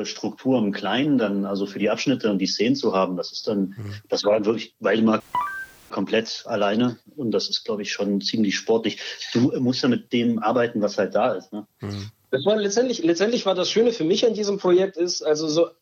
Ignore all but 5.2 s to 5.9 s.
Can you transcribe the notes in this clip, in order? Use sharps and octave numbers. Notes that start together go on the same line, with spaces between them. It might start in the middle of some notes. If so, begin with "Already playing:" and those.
B5
D6
G6